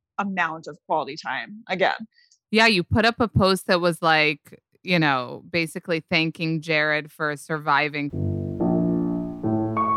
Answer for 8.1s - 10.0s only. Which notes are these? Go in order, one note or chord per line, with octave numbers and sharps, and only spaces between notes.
G1
A#1
A2
C#6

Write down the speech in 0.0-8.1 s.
amount of quality time again. Yeah. You put up a post that was like, you know, basically thanking Jared for surviving